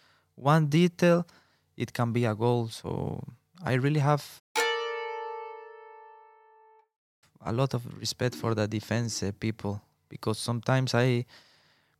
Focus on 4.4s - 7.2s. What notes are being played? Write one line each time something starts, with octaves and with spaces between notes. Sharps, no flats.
A4 A#4 C5 D5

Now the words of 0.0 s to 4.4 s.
one detail it can be a goal so i really have